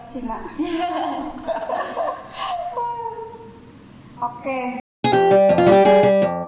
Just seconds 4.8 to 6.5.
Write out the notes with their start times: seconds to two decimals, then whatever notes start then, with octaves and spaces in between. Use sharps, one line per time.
5.04 G#4
5.12 F2 G4
5.31 G3
5.49 F2
5.58 F4
5.67 G3
5.72 G4
5.85 G3 G#4
6.03 G3
6.22 F2